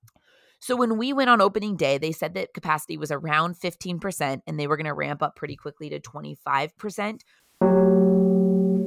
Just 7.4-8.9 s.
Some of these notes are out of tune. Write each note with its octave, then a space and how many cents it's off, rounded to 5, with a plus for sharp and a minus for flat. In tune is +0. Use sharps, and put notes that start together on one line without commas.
F#3 +0 A3 +25 G4 -10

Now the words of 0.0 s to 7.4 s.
so when we went on opening day, they said that capacity was around 15% and they were going to ramp up pretty quickly to 25%,